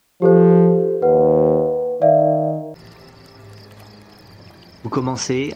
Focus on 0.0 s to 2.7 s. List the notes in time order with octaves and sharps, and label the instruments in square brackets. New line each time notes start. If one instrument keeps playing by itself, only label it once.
[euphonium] F3 [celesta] G4 A4 C5
[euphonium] D#2 [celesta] B4 F#5
[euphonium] D#3 [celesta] D5 E5 F5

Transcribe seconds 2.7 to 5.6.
vous commencez